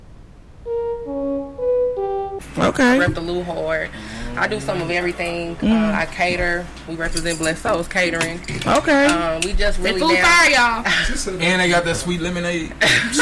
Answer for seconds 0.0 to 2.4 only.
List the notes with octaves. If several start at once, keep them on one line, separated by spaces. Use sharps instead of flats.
A#4
C#4
B4
G4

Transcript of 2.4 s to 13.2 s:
Okay. I rep the Lou hard. I do some of everything. Mm. Uh, I cater. We represent Blessed Souls Catering. Okay. Um, we just That really food down- fire, y'all. And they got that sweet lemonade.